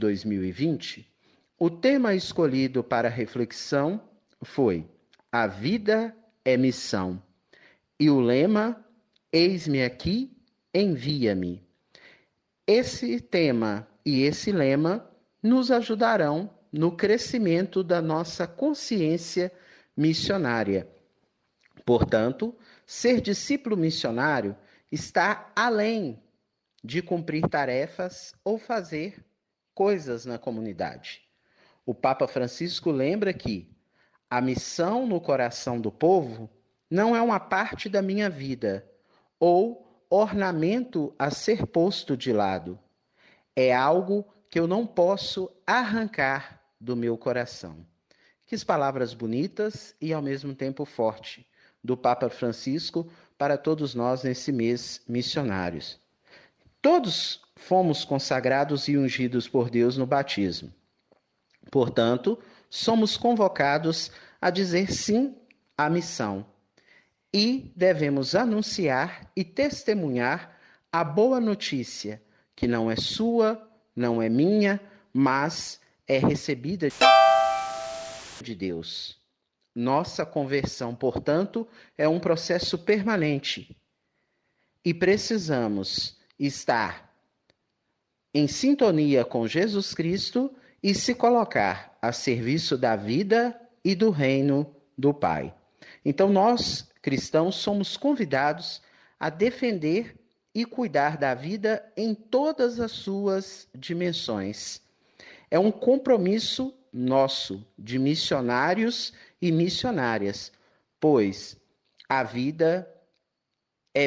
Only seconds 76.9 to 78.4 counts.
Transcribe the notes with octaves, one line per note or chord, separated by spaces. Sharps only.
E5 G5 D6